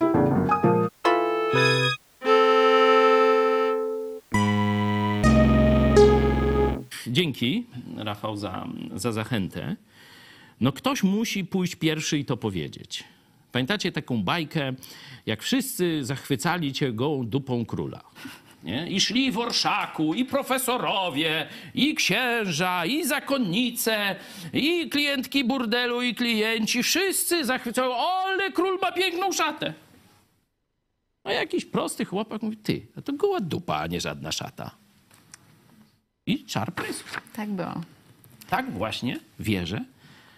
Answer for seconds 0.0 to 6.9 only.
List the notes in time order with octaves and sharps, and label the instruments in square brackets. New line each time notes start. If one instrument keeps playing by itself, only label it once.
[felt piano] E4 G4
E2 A2 C#3 D4
G1 F#2
G#5 D#6
A#2 F3 G#3 A#3
[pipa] E3 F4 B5 [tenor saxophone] A4
[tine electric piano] C3 B4 A6 [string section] D#6 G#6
[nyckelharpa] C4 A4
[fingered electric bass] G#2 [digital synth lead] B5
[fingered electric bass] C2 A3 [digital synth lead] D#5
[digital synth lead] G#4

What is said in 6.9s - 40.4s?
dzięki Rafał za, za zachętę. No ktoś musi pójść pierwszy i to powiedzieć. Pamiętacie taką bajkę, jak wszyscy zachwycali cię gołą dupą króla? Nie? I szli w orszaku, i profesorowie, i księża, i zakonnice, i klientki burdelu, i klienci. Wszyscy zachwycają, ale król ma piękną szatę. A jakiś prosty chłopak mówi, ty, a to goła dupa, a nie żadna szata. I czar prysł. Tak było. Tak właśnie wierzę